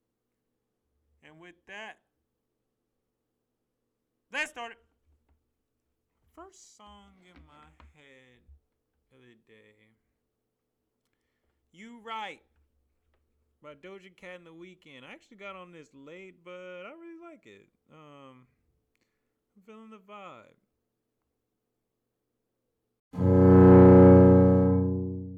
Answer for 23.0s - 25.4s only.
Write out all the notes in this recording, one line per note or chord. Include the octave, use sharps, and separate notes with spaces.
F#2 B2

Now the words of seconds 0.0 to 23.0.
And with that, let's start it. First song in my head the day. You Right by Doja Cat in The Weeknd. I actually got on this late, but I really like it. Um, I'm feeling the vibe.